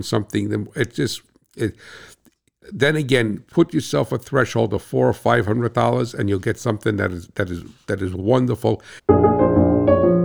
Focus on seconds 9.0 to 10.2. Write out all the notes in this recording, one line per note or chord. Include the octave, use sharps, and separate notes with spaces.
A#1 G#4
A#2 G#4
A#1 C5
A#1
A#1
A#1 C#5
F3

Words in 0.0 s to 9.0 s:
something, then it just it, then again, put yourself a threshold of four or five hundred dollars, and you'll get something that is that is that is wonderful